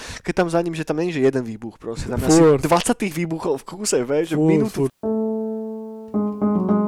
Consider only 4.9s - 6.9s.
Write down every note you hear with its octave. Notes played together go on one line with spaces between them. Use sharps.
A3
G#3
G#3
F#3
G#3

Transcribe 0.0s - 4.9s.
keď tam za ním, že tam není, že jeden výbuch proste, tam je asi Furt. 20 tých výbuchov v kúse, vieš, že Furt, minútu furt.